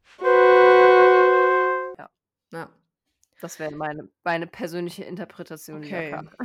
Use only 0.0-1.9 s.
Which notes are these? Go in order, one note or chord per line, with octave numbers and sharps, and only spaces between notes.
F#4 B4 C5